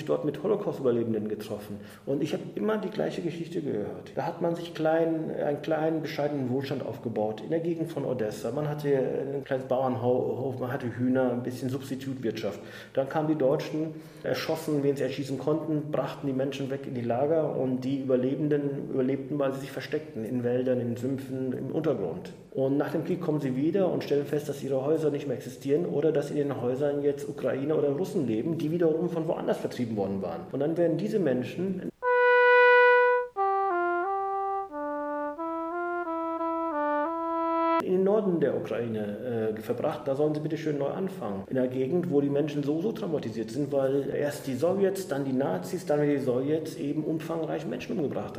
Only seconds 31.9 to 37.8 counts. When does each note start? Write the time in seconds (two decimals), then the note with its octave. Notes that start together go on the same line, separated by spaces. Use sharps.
32.04 B4
33.38 G4
33.71 F4
34.04 G4
34.72 D4
35.38 E4
35.72 F4
36.05 E4
36.39 E4
36.72 D4
37.05 E4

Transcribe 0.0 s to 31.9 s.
dort mit Holocaust-Überlebenden getroffen. Und ich habe immer die gleiche Geschichte gehört. Da hat man sich klein, einen kleinen, bescheidenen Wohlstand aufgebaut in der Gegend von Odessa. Man hatte ein kleines Bauernhof, man hatte Hühner, ein bisschen Substitutwirtschaft. Dann kamen die Deutschen, erschossen, wen sie erschießen konnten, brachten die Menschen weg in die Lager und die Überlebenden überlebten, weil sie sich versteckten in Wäldern, in Sümpfen, im Untergrund. Und nach dem Krieg kommen sie wieder und stellen fest, dass ihre Häuser nicht mehr existieren oder dass in den Häusern jetzt Ukrainer oder Russen leben, die wiederum von woanders vertrieben worden waren. Und dann werden diese Menschen in